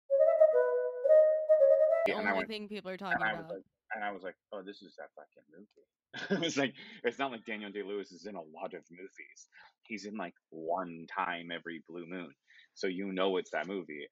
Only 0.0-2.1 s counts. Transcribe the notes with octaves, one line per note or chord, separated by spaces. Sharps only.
C#5
D#5
E5
D#5
B4
C#5
D#5
D#5
C#5
D#5
D#5
E5